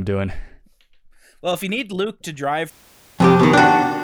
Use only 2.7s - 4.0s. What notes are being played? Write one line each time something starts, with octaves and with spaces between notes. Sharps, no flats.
F2 C3 G4
B2 D#3
D4 F#4 G5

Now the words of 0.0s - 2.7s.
doing. well if you need luke to drive